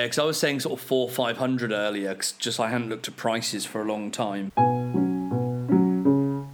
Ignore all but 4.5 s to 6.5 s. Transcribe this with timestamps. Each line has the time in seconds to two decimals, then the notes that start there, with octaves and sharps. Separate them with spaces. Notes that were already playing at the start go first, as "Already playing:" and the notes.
4.57 B2 G#5
4.94 F#3 C#4
5.31 B2
5.68 F#3 C#4
6.05 C#3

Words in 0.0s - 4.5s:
Because I was saying sort of four five hundred earlier, 'cause just I hadn't looked at prices for a long time.